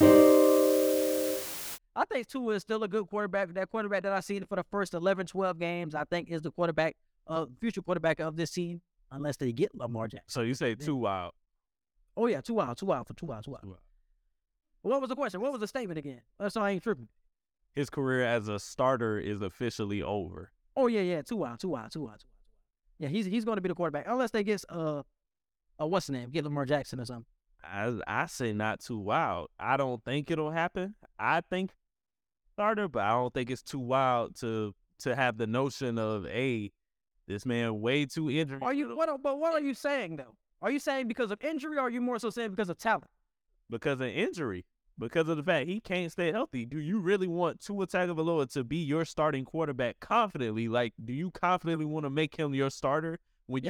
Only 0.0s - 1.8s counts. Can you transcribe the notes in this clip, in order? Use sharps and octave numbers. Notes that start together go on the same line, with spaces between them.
D#4 G4 C5 D5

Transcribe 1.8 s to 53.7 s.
I think Tua is still a good quarterback. That quarterback that I've seen for the first 11, 12 games, I think is the quarterback, uh, future quarterback of this team, unless they get Lamar Jackson. So you say two wild? Oh yeah, two out, two out for two out, two wild. What was the question? What was the statement again? Uh, So I ain't tripping. His career as a starter is officially over. Oh yeah, yeah, two out, two out, two out, two two out. Yeah, he's he's going to be the quarterback unless they get uh, uh, what's the name? Get Lamar Jackson or something. I I say not too wild. I don't think it'll happen. I think starter, but I don't think it's too wild to to have the notion of a this man way too injured. Are you what? But what are you saying though? Are you saying because of injury, or are you more so saying because of talent? because of injury, because of the fact he can't stay healthy. Do you really want Tua Tagovailoa to be your starting quarterback confidently? Like, do you confidently want to make him your starter when Yeah.